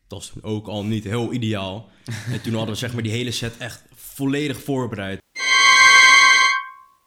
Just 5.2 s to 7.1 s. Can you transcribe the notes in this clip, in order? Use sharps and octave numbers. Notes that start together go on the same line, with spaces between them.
C6 C#6 G6 B6 C7